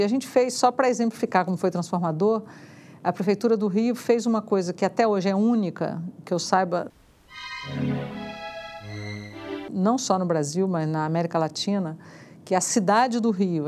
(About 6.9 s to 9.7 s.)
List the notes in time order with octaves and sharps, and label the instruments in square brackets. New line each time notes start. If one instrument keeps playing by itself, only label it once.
[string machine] B5 C6 D#6 G6 A#6 C7
F2 C#3 G#3 B3
E5 G#5
G#2 B6 C7
D4 E4 G4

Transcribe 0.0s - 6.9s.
E a gente fez, só para exemplificar como foi transformador, a Prefeitura do Rio fez uma coisa que até hoje é única, que eu saiba,